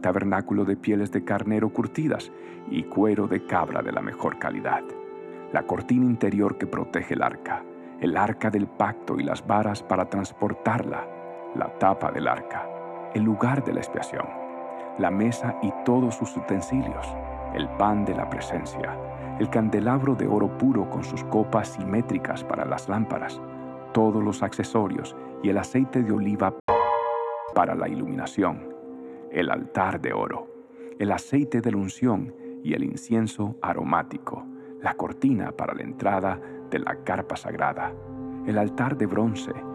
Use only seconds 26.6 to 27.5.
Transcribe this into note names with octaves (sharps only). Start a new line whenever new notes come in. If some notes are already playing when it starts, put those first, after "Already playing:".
A#4 D5 G#5 B5 C6